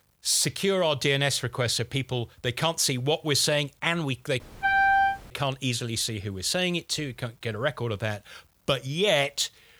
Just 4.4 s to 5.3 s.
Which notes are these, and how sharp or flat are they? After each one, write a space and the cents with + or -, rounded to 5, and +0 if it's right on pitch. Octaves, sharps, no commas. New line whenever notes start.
G5 +0